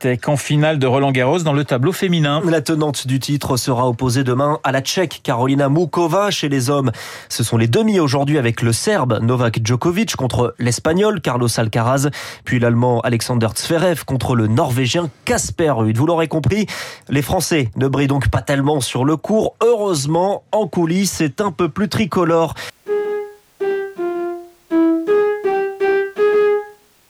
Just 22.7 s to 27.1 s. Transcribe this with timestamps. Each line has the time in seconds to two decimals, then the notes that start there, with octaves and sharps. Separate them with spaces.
22.88 G#4
23.61 G4
23.98 F4
24.71 E4
25.08 G#4
25.44 G4
25.81 G4
26.17 G#4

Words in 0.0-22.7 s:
en finale de Roland Garros dans le tableau féminin. La tenante du titre sera opposée demain à la Tchèque Carolina Mukova. Chez les hommes, ce sont les demi aujourd'hui avec le Serbe Novak Djokovic contre l'Espagnol Carlos Alcaraz, puis l'Allemand Alexander Zverev contre le Norvégien Casper Ruud. Vous l'aurez compris, les Français ne brillent donc pas tellement sur le cours. Heureusement, en coulisses, c'est un peu plus tricolore.